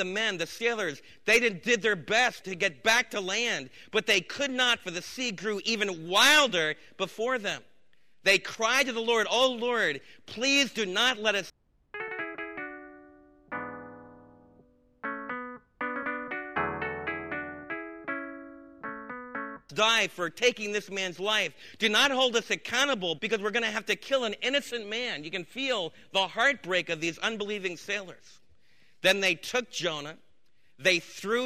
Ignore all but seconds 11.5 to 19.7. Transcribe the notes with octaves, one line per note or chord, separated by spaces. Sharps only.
G#4
F#4 A4
F#4
E4 G#4
E4 G#4
D4 F#4
G#2 E3 G#3 B3 D4
A3 C#4
B3
B3 D4
C#4
B3 D4
D4 F#4
E2 D3 F#3 A3 E4 G#4
F#4 A4
E4 G#4
D4 F#4
E4 G#4
C#4 E4
A3 C#4
B3
A3 C#4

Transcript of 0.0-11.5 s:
men, the sailors, they did, their best to get back to land, but they could not, for the sea grew even wilder before them. They cried to the Lord, Oh Lord, please do not let us